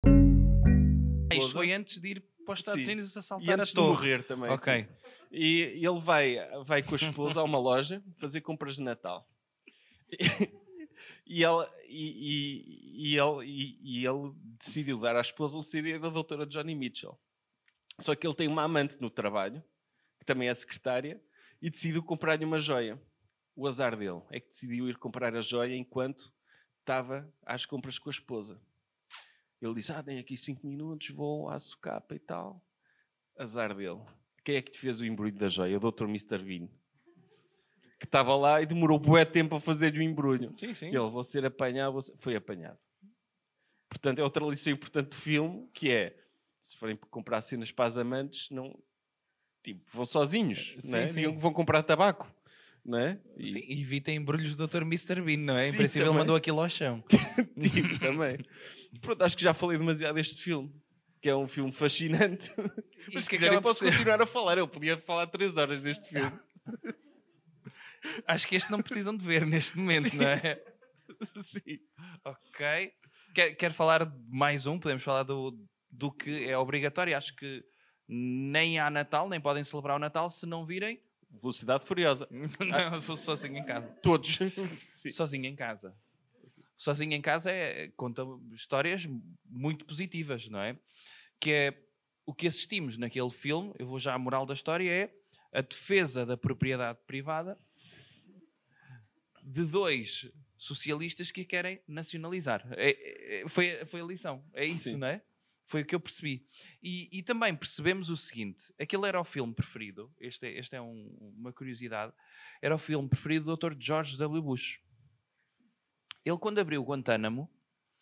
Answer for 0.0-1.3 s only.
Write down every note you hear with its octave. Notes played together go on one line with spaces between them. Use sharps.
G1 F#2 C#3 G3 C#4
D2 D3 G3 B3